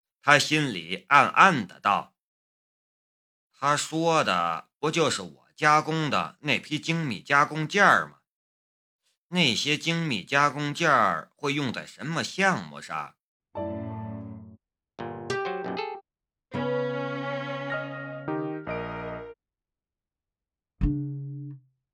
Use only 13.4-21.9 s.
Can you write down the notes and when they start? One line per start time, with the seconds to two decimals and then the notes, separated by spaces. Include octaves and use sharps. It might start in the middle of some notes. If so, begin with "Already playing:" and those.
13.55 F#2 A2 E4 D5 A5
14.99 G1 A#2
15.30 G4
15.45 F#3 F#4 C5
15.64 B1 F#2 A#2
15.77 G#4 A4
16.54 C#3 B3 C#4
17.70 D#5 F6 A#6
18.28 D#3 D#4 G4
18.67 A#1 A#4 D#5 D7
20.81 C#3 D4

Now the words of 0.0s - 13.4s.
他心里暗暗的道：“他说的不就是我加工的那批精密加工件儿吗？那些精密加工件儿会用在什么项目上，